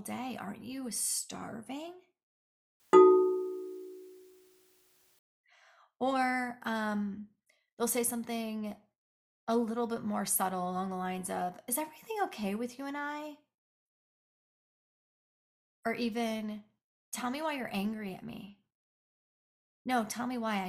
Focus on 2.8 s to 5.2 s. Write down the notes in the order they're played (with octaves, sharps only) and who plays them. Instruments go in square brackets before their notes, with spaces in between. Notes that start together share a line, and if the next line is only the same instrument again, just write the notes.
[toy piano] D#4 F#4 A4 A5 D#6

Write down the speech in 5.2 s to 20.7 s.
Or um, they'll say something a little bit more subtle along the lines of, is everything okay with you and I? Or even, Tell me why you're angry at me. No, tell me why I